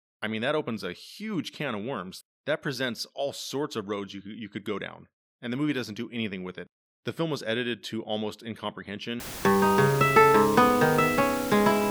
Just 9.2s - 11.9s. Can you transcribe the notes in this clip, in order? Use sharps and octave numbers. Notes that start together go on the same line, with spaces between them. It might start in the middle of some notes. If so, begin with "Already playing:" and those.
G2
D#4
C#3
E5
A4
G#2
B3
D#3
E5
C#4
G#3
E4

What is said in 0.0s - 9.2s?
I mean, that opens a huge can of worms. That presents all sorts of roads you, you could go down and the movie doesn't do anything with it. The film was edited to almost incomprehension.